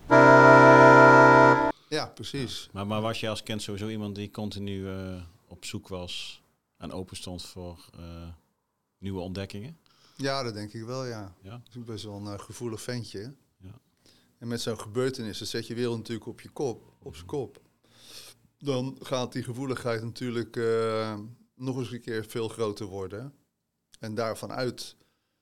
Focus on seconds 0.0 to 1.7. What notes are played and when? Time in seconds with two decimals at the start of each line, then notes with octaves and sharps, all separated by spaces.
0.11 C3 D4 E4 A#4